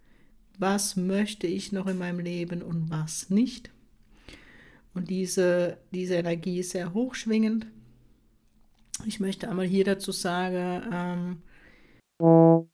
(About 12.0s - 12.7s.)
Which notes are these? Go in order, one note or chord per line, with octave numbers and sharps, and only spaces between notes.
E3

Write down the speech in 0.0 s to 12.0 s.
was möchte ich noch in meinem Leben und was nicht. Und diese, diese Energie ist sehr hochschwingend. Ich möchte einmal hier dazu sagen, ähm,